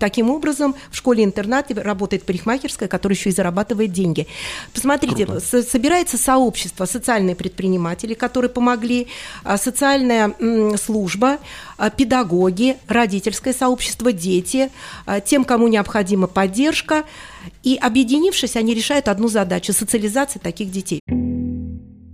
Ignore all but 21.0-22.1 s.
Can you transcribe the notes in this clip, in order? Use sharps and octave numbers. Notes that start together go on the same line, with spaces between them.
E1 B3